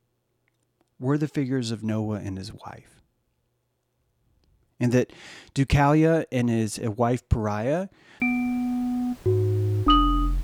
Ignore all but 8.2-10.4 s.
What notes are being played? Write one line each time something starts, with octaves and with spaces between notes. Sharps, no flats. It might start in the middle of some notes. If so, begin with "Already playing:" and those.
B3 D7
G#2 F#4
F1 D4 D#6 F#7